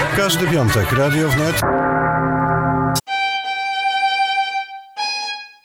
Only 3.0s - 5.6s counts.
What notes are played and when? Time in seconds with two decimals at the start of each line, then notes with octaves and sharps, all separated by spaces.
3.09 G5
3.46 G5
4.99 G#5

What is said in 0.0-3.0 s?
Każdy piątek Radio Wnet.